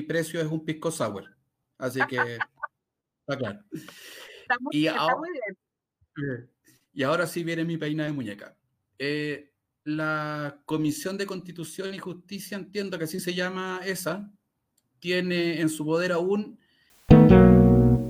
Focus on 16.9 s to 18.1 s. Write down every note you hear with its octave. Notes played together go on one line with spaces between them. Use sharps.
D#3 A3 B3
B1 F#3 A#3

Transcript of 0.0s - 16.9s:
precio es un pisco sour, así que está claro. Está muy, y ahora, muy bien. Y ahora sí viene mi peina de muñeca. Eh, la Comisión de Constitución y Justicia, entiendo que así se llama esa, tiene en su poder aún